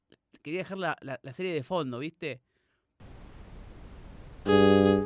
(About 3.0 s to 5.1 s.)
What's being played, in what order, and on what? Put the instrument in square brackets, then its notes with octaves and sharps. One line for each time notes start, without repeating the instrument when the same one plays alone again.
[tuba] G2 [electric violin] G#4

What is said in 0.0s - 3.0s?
quería dejar la, la- la serie de fondo, ¿viste?